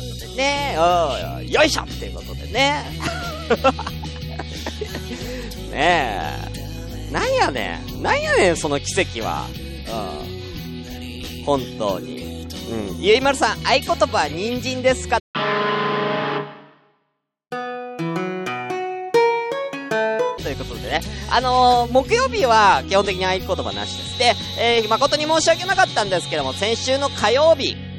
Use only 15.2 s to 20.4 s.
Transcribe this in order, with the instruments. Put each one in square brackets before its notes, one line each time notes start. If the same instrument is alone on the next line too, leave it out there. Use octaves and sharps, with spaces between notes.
[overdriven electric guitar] D3 G#3
[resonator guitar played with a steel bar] B3
E3
F#3
B2
F#4
A#4
C#5
C#4
A3
B4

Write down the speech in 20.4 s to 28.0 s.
ということでね。あのー、木曜日は基本的に合言葉なしです。で、えー、誠に申し訳なかったんですけども、先週の火曜日、